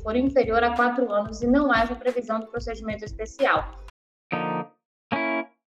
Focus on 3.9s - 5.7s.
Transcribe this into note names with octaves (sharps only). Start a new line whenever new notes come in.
D3 F3 A#3 D#4
A#3 C#4 E4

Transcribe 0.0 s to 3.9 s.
for inferior a quatro anos e não haja previsão do procedimento especial.